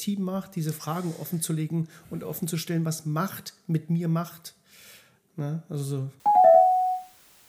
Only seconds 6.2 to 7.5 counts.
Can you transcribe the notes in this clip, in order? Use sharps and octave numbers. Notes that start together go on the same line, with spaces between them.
G#5
F#5
E5
F#5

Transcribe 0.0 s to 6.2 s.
Team Macht, diese Fragen offen zu legen und offen zu stellen, was Macht mit mir macht? Na, also so